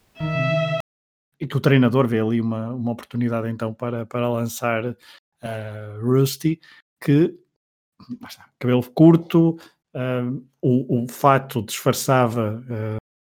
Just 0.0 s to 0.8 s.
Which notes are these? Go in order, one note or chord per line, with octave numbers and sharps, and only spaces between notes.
D#3 E5
C3
D#3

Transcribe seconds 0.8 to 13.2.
e que o treinador vê ali uma, uma oportunidade então para, para lançar uh, Rusty que cabelo curto uh, o, o fato disfarçava uh,